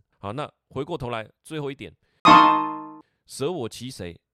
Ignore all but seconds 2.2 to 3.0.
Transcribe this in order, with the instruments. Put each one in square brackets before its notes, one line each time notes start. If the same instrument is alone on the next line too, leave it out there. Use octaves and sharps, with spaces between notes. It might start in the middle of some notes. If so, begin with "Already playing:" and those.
[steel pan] D#4 F5 A5 C6 C#6 D#6